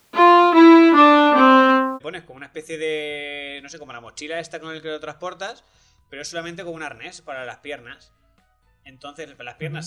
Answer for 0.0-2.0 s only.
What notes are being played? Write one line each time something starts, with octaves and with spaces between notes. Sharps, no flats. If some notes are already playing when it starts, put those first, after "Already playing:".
F4
E4
D4
C4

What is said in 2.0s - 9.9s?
pones como una especie de. No sé, como la mochila esta con el que lo transportas, pero es solamente como un arnés para las piernas. Entonces, para las piernas,